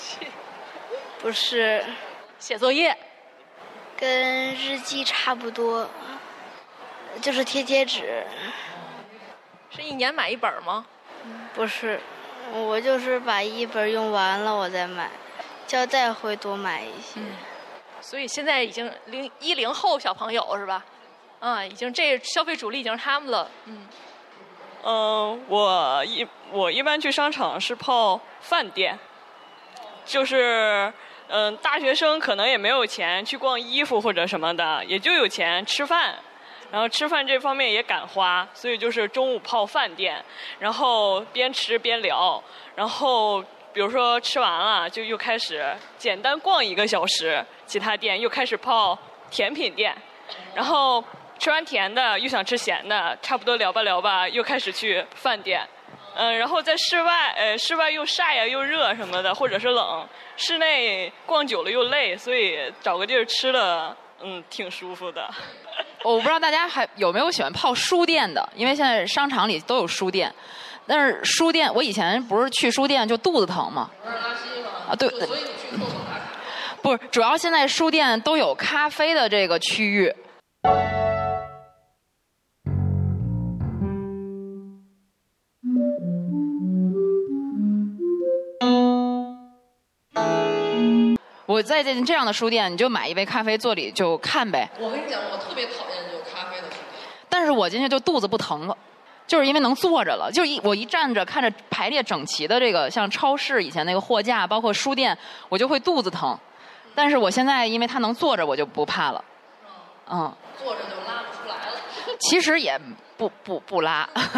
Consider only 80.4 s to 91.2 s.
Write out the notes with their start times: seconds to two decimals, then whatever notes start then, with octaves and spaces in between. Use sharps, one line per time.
80.64 F#1 C#2 A4 C#5 E5 F#5
82.66 F#1
83.20 A#1
83.60 F1
83.81 G3
85.64 B3
85.78 D5
86.01 F3
86.30 D4
86.58 F#3
86.92 G4
87.28 C#4
87.54 G#3
87.99 F4
88.21 C5
88.61 B3
90.16 E3 A3 D4 G#4
90.73 A#3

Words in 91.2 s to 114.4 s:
我在这这样的书店，你就买一杯咖啡，坐里就看呗。我跟你讲，我特别讨厌有咖啡的书店。但是我进去就肚子不疼了，就是因为能坐着了。就一我一站着看着排列整齐的这个，像超市以前那个货架，包括书店，我就会肚子疼。但是我现在因为它能坐着，我就不怕了。嗯。坐着就拉不。其实也不不不拉，